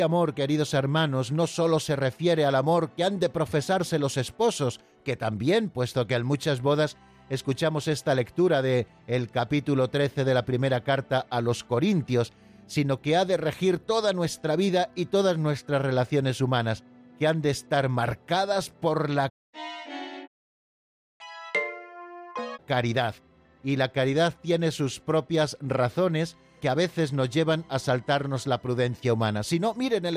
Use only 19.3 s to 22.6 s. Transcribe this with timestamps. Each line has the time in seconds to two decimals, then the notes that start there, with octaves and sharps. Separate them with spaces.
19.55 D#4 F5 B5
19.87 C#4 D4 E4 F#4
21.20 E5 G#5 B5
21.55 F4 A4 A#4 D5 C7
22.36 A#3 B4 C#5 D#5 G#5 C6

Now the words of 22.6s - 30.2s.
caridad. Y la caridad tiene sus propias razones que a veces nos llevan a saltarnos la prudencia humana. Si no, miren el